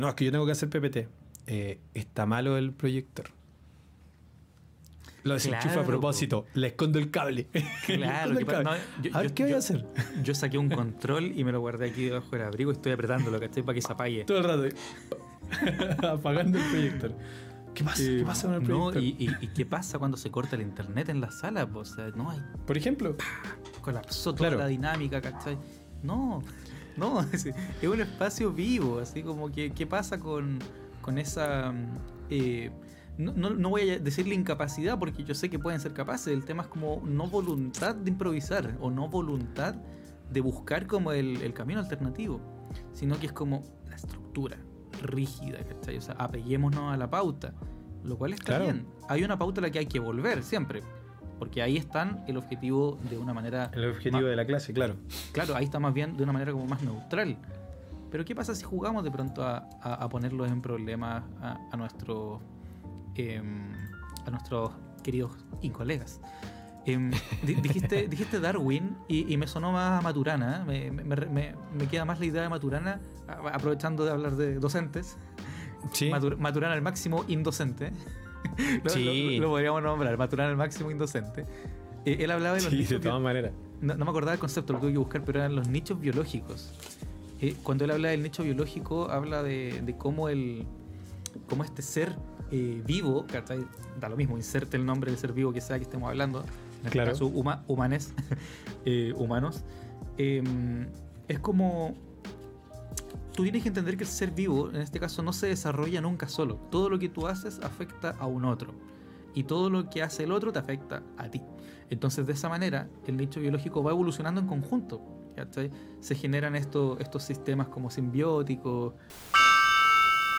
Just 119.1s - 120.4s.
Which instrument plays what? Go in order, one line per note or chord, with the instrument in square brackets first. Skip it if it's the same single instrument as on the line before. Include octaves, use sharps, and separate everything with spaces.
[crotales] D6 E6 G6 C#7 F7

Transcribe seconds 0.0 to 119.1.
No, es que yo tengo que hacer PPT. Eh, está malo el proyector. Lo desenchufa a propósito. Le escondo el cable. Claro. a ver, ¿qué voy a hacer? Yo saqué un control y me lo guardé aquí debajo del abrigo y estoy apretándolo, ¿cachai? Para que se apague. Todo el rato. Apagando el proyector. ¿Qué pasa? ¿Qué eh, pasa con el proyector? No, y, qué pasa cuando se corta el internet en la sala? Pues, o sea, no hay. Por ejemplo. colapsó toda la dinámica, ¿cachai? No. No, es, un espacio vivo, así como que qué pasa con, con esa eh, no, no, voy a decirle incapacidad porque yo sé que pueden ser capaces. El tema es como no voluntad de improvisar o no voluntad de buscar como el, camino alternativo, sino que es como la estructura rígida, ¿cachai? O sea, apeguémonos a la pauta, lo cual está bien. Hay una pauta a la que hay que volver siempre, porque ahí están el objetivo de una manera... El objetivo de la clase, claro. Claro, ahí está más bien de una manera como más neutral. Pero ¿qué pasa si jugamos de pronto a, a, ponerlos en problemas a, a nuestros Em, a nuestros queridos y colegas. Em, dijiste, dijiste Darwin y, me sonó más a Maturana. ¿eh? Me, queda más la idea de Maturana, aprovechando de hablar de docentes. Maturana al máximo indocente. lo, sí. lo, podríamos nombrar, Maturana al máximo indocente. Eh, él hablaba de los nichos. De todas maneras. No, me acordaba el concepto, lo tuve que buscar, pero eran los nichos biológicos. Eh, cuando él habla del nicho biológico, habla de, de cómo, el, cómo este ser eh, vivo, da lo mismo, inserte el nombre del ser vivo que sea que estemos hablando, en este caso humanes, eh, humanos, em, es como tú tienes que entender que el ser vivo, en este caso, no se desarrolla nunca solo. Todo lo que tú haces afecta a un otro. Y todo lo que hace el otro te afecta a ti. Entonces, de esa manera, el nicho biológico va evolucionando en conjunto. Se generan estos, estos sistemas como simbióticos,